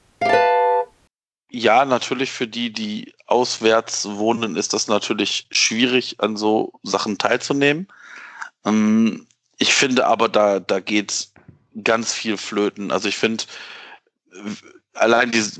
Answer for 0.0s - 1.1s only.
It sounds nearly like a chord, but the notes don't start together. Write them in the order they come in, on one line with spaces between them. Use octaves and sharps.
F5 G4 A5 B4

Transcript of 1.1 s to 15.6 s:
ja, natürlich für die, die auswärts wohnen, ist das natürlich schwierig, an so Sachen teilzunehmen. Ähm, ich finde aber, da, da geht ganz viel flöten. Also ich finde, allein diese,